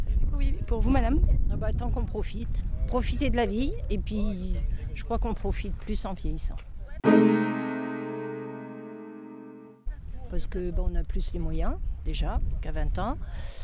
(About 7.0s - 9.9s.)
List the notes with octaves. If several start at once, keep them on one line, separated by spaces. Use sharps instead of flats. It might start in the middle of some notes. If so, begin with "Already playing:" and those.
C3 G#3 A3 D#4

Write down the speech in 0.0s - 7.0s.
Du coup, oui, pour vous, madame ah bah, Tant qu'on profite. Profiter de la vie, et puis je crois qu'on profite plus en vieillissant.